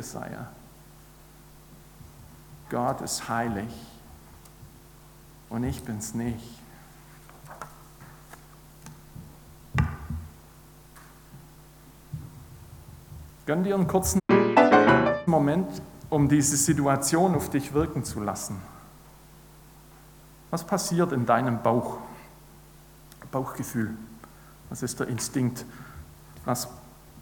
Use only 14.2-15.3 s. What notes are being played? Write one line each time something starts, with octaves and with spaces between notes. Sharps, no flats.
A#2 G3 G#3
B3 D4 E5 A5
A1 G#3 D4 C5 F#5
D#2 C3 E3 F#3 B5 F#6
D5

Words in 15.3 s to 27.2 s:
Moment, um diese Situation auf dich wirken zu lassen. Was passiert in deinem Bauch? Bauchgefühl. Was ist der Instinkt? Was